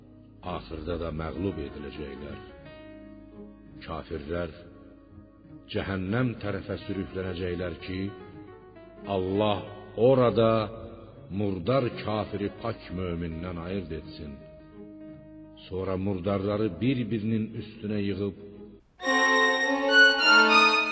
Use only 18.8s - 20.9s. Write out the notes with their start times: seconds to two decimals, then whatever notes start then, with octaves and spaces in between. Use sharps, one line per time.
19.02 C4 F#4 A4 A#6
19.61 C#4 A4
19.90 F#6
20.20 A3 D#4 A4 F6
20.50 D#6